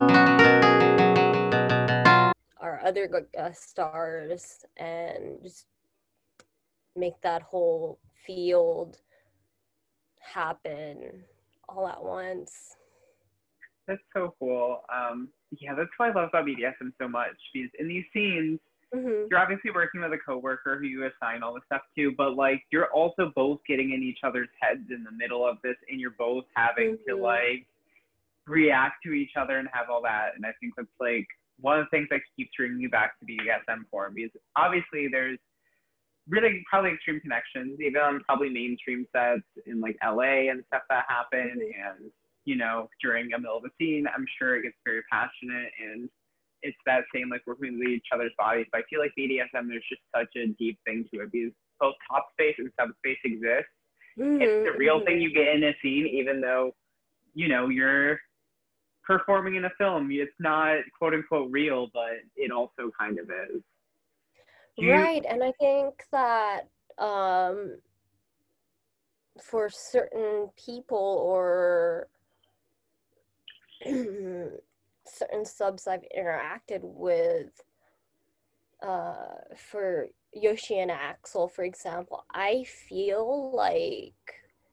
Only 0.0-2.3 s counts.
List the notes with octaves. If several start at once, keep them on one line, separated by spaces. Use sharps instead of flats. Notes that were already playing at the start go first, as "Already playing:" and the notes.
Already playing: B2 B3 C#4
F#3
F#4
F#3
A#4
B2
F#3 G#4
F#3
F#3
F#3
F#3
B2
B2
B2
F#3 F4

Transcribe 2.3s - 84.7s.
our other guest stars and just make that whole field happen all at once. That's so cool. Um, yeah, that's why I love about BDSM so much because in these scenes, mm-hmm. you're obviously working with a coworker who you assign all the stuff to, but like you're also both getting in each other's heads in the middle of this, and you're both having mm-hmm. to like react to each other and have all that. And I think that's like one of the things that keeps bringing you back to BDSM form because obviously there's really probably extreme connections, even on probably mainstream sets in like LA and stuff that happen. And, you know, during a middle of a scene, I'm sure it gets very passionate and it's that same like working with each other's bodies. But I feel like BDSM, there's just such a deep thing to it because both top space and subspace exist. Mm-hmm. It's the real thing you get in a scene, even though, you know, you're performing in a film. It's not quote unquote real, but it also kind of is. You... Right, and I think that um, for certain people or certain subs I've interacted with, uh, for Yoshi and Axel, for example, I feel like